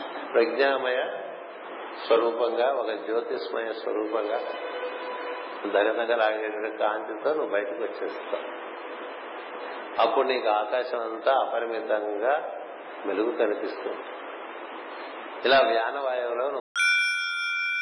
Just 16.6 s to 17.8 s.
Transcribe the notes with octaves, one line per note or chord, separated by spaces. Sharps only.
F6 F#6 D7